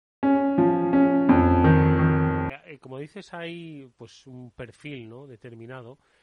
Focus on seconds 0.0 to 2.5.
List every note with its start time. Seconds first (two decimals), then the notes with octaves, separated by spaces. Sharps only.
0.23 C#4
0.58 F3
0.93 C#4
1.29 F2
1.64 D#3
1.99 D#3